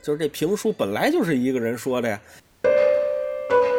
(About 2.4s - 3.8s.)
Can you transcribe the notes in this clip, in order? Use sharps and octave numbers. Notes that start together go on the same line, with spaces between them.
C5 D5
B4 C#5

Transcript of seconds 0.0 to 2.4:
就是这评书本来就是一个人说的呀，